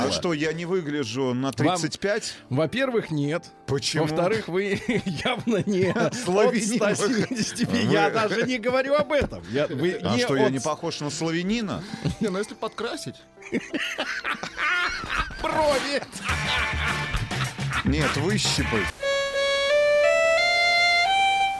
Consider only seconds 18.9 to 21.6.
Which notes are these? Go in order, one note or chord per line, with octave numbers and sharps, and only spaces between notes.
C#5
C#5
D5
E5
F5
G5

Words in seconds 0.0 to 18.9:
А что, я не выгляжу на 35? Во-первых, нет. Почему? Во-вторых, вы явно не от Славянин. 175. Вы- Я даже не говорю об этом. Я, вы А не что, я от- не похож на славянина? Не, ну если подкрасить. брови. Нет, выщипать,